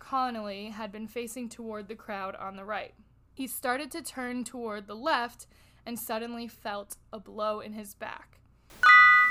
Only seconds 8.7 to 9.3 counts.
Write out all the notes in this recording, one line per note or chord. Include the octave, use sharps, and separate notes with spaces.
D#6 F#6 B6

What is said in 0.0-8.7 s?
Connally had been facing toward the crowd on the right. He started to turn toward the left and suddenly felt a blow in his back.